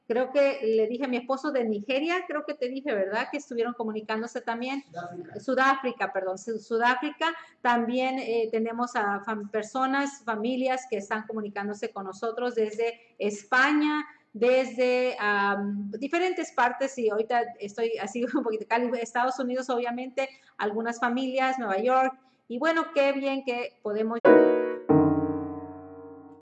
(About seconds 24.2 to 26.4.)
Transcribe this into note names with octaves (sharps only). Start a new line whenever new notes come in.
A#3 D#4 E4 F#4 B4 C#5
F#2 D3 D#3